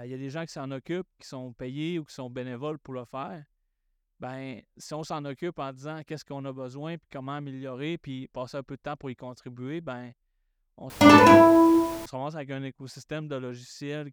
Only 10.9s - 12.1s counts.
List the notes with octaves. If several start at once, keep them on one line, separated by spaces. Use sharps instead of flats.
D4
A4
B4
E4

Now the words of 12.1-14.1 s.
se ramasse avec un écosystème de logiciels